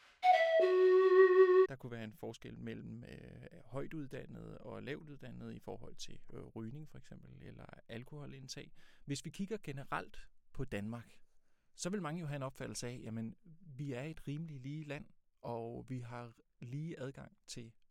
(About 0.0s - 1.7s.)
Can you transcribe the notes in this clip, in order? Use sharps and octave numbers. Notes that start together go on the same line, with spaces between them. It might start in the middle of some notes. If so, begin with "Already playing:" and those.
F#5
E5
F#4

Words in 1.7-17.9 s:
Der kunne være en forskel mellem øh, højt uddannede og lavt uddannede i forhold til øh, rygning for eksempel, eller alkoholindtag. Hvis vi kigger generelt på Danmark, så vil mange jo have en opfattelse af, jamen vi er et rimelig lige land, og vi har lige adgang til